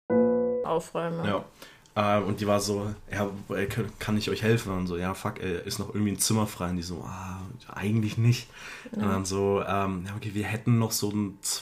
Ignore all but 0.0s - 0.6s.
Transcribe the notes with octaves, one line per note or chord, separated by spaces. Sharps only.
A#1 B4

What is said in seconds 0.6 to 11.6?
am Aufräumen. Ja. Ähm, und die war so, ja, kann- ich euch helfen? Und so, ja, fuck, ey, ist noch irgendwie ein Zimmer frei? Und die so, ah, eigentlich nicht. Und dann so, ähm, ja, okay, wir hätten noch so ein,